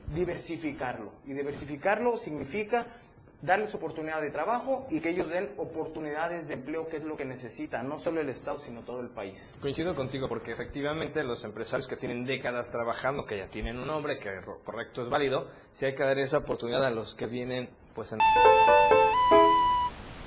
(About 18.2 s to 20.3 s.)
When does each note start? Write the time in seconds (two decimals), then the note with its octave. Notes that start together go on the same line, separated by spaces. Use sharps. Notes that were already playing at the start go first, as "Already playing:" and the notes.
Already playing: A5
18.36 B4
18.45 A4 C5
18.67 B4 D5
18.91 A4 C5
19.14 B5
19.31 E4 G#4